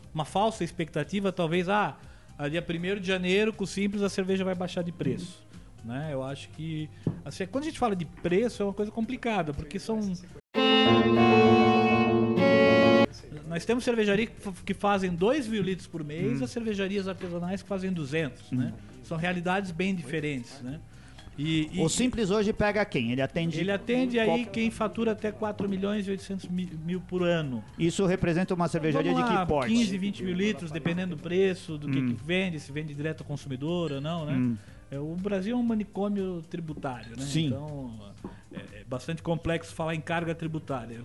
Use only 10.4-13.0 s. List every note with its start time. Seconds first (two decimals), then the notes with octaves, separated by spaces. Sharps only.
10.55 A3 C4
10.71 A3
10.85 A#2
11.01 A#2
11.16 A#2 F#4
11.31 A3
11.46 A#2
11.61 A#2
11.76 A3
11.91 A#2
12.07 A#2
12.22 A#2
12.36 F#3 C#4
12.52 A3
12.67 A#2
12.82 A#2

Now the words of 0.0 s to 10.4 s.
falsa expectativa, talvez, ah, a dia 1 de janeiro, com o simples, a cerveja vai baixar de preço. Né? Eu acho que. Assim, quando a gente fala de preço, é uma coisa complicada, porque são.